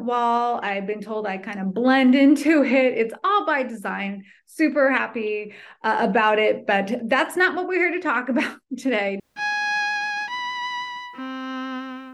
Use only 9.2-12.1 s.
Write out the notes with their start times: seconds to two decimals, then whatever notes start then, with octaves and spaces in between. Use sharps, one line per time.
9.38 G#5
10.30 B5
11.16 C4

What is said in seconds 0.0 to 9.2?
wall. I've been told I kind of blend into it. It's all by design. Super happy uh, about it. But that's not what we're here to talk about today.